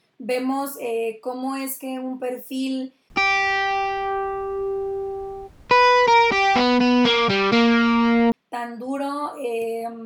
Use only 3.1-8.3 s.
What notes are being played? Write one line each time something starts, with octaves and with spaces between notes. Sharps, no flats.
G4
B4
A#4
G4
B3
B3
A#3
G3
A#3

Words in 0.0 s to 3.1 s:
Vemos eh, cómo es que un perfil